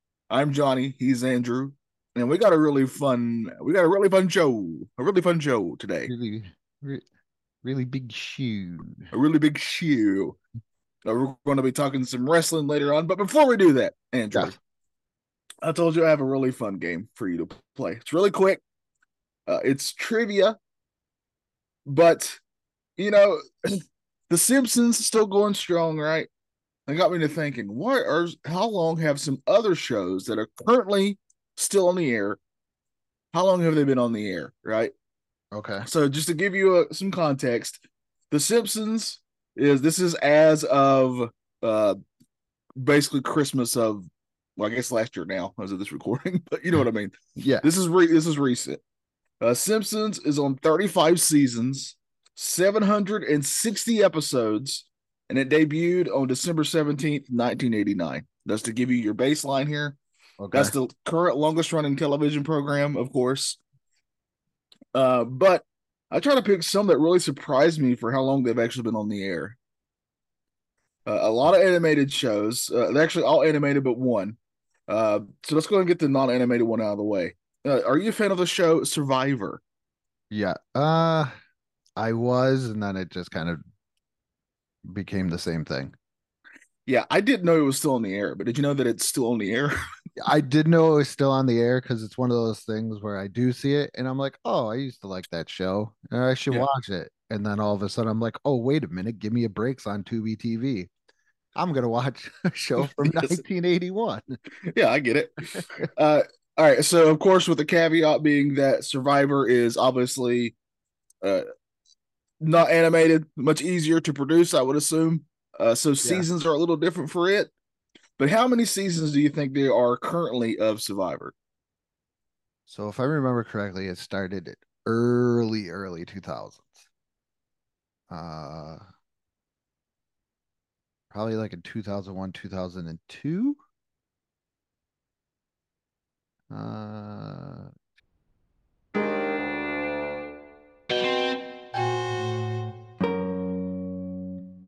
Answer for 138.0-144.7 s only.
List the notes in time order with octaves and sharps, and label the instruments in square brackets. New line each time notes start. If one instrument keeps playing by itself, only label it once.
[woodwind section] D#2 D#3 [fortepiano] G#3 [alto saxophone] D4
[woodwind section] D2
[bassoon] B2 [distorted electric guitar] G3 G5
[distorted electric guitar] C4
[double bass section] A#2 [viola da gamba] F#4 C5 [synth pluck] G5 G#5
[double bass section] A2
[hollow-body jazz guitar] F#2 A#4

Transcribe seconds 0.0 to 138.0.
I'm Johnny. He's Andrew. And we got a really fun, we got a really fun show, a really fun show today. Really, really, really big shoe. A really big shoe. Uh, we're going to be talking some wrestling later on. But before we do that, Andrew, yeah. I told you I have a really fun game for you to play. It's really quick. Uh, it's trivia, but you know, The Simpsons still going strong, right? It got me to thinking, what are how long have some other shows that are currently still on the air? How long have they been on the air? Right. Okay. So just to give you a, uh, some context, The Simpsons is this is as of uh basically Christmas of well, I guess last year now as of this recording, but you know what I mean. yeah. This is re- this is recent. Uh, Simpsons is on 35 seasons, 760 episodes, and it debuted on December 17th, 1989. That's to give you your baseline here. Okay. That's the current longest running television program, of course. Uh, but I try to pick some that really surprised me for how long they've actually been on the air. Uh, a lot of animated shows. Uh, they're actually all animated but one. Uh, so let's go and get the non-animated one out of the way. Uh, are you a fan of the show Survivor? Yeah. Uh I was, and then it just kind of became the same thing. Yeah, I didn't know it was still on the air, but did you know that it's still on the air? I did know it was still on the air because it's one of those things where I do see it and I'm like, oh, I used to like that show. And I should yeah. watch it. And then all of a sudden I'm like, oh, wait a minute, give me a break on Tubi TV. I'm gonna watch a show from 1981. Yeah, I get it. uh, all right, so of course, with the caveat being that Survivor is obviously uh, not animated, much easier to produce, I would assume. Uh, so seasons yeah. are a little different for it. But how many seasons do you think there are currently of Survivor? So if I remember correctly, it started early, early 2000s. Uh, probably like in 2001, 2002. Uh,